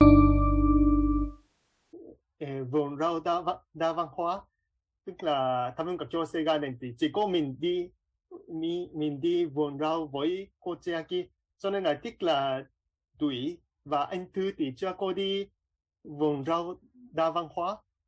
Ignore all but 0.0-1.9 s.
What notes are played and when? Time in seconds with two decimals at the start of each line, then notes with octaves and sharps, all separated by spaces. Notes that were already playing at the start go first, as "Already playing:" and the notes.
0.01 G1 D4 D#4 D6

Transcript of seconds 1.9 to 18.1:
eh, vườn rau đa, đa văn hóa tức là thăm vấn các gia đình thì chỉ có mình đi mình, mình đi vườn rau với cô chị kia. Cho nên là tức là tuổi và anh Thư thì chưa có đi vườn rau đa văn hóa.